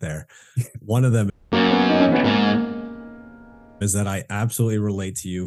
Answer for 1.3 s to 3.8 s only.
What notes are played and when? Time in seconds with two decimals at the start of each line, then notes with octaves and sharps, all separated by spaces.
1.53 F#2 A#3
1.71 B3
1.89 D#4
2.00 C#4
2.12 B3
2.24 G#2 A#3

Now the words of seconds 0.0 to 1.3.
there. One of them